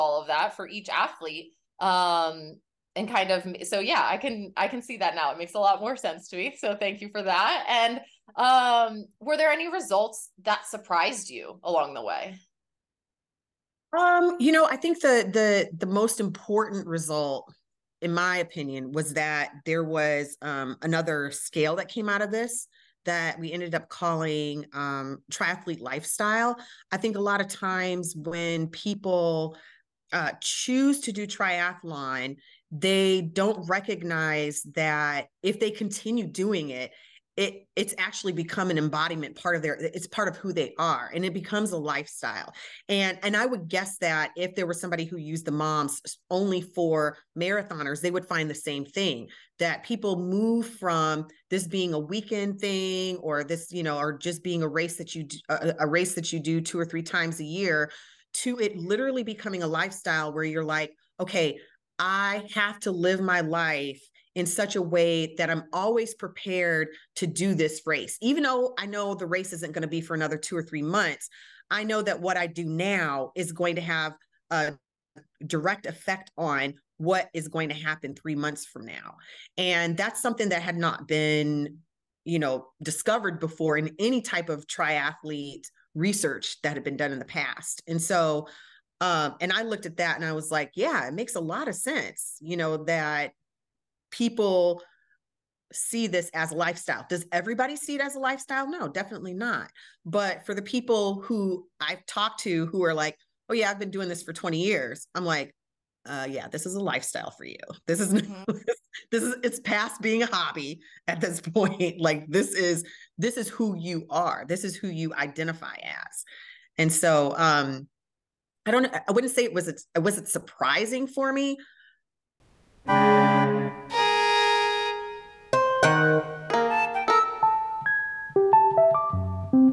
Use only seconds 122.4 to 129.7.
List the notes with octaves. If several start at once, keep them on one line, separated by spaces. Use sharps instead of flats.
C#3 G#3 D4 G5 B5
G#4 A#4
C5
D#3 F#5
A#3 G#4 A#4
A5
G5
A4 A#4 E6
A5
G#6
G4
A5
E5
D6
F#2
C4